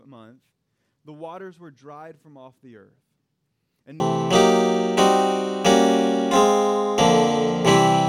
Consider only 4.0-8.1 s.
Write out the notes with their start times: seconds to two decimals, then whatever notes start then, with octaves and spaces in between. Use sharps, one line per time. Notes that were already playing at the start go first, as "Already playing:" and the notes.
Already playing: C3 E3 A3 C4
4.31 F#3 A#3 D#4 G4
4.97 G3 C4 D#4 F#4
5.65 G3 A#3 C#4 F#4
6.31 G#3 C4 F4
6.98 F2 D3 F3 A#3
7.65 C3 E3 G3 C4 E4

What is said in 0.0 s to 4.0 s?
f- month, the waters were dried from off the earth. And